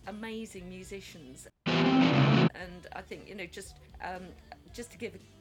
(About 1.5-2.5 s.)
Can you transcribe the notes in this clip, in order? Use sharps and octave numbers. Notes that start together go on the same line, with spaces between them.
E3 B3 F4 G4 C5 G#5
C4
F3 F#3 G#3 B3 D4 D#4
C#3 G#3 A3
E3 A3 C4 E4 F#4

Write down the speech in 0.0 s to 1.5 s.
amazing musicians.